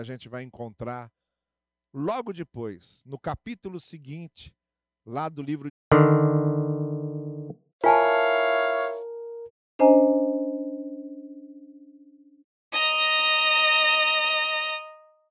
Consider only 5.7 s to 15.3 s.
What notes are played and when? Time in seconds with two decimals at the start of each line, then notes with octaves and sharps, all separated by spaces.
5.91 D3 D#3
7.84 E4 F4 A#4 C#5 F5 G#5 A5
9.79 C#4 D4 C5 D#5 G#5 A#5
12.73 D#5 A#5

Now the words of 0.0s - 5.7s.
a gente vai encontrar logo depois, no capítulo seguinte, lá do livro